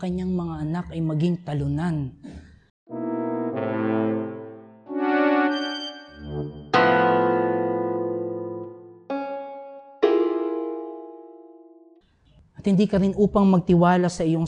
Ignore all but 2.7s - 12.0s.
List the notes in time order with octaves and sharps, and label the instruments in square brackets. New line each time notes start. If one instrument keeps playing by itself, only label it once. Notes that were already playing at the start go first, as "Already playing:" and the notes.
[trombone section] B2 A#3 D#4 E4
A2 C3
[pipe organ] C#4 D4 F#4
G6
D2
[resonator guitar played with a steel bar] A2 F3 B3
[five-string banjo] C#4
E4 F4 G4 G#4 A#4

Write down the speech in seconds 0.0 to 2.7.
kanyang mga anak ay maging talunan.